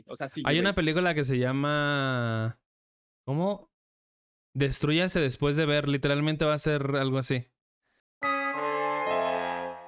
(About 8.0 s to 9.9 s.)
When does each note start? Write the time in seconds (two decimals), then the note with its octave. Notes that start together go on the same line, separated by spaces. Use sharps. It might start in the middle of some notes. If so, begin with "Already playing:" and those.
8.23 C#4 D#6 B6
8.54 D3 A4 C5 G#5 C6
9.07 F2 D#5 E5